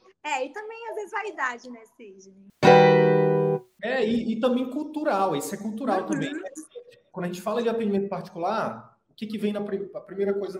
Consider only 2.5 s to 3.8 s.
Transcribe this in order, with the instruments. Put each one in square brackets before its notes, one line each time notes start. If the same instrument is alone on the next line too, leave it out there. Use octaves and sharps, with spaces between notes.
[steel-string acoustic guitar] D#3 G3 F#4 G4 B4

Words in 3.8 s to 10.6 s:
É, e, e também cultural, isso é cultural uhum. também. Quando a gente fala de atendimento particular, o que, que vem na a primeira coisa